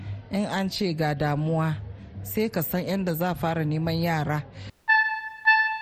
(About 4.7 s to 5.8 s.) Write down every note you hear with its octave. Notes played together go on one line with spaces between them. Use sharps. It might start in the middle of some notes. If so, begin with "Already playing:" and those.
A5
A5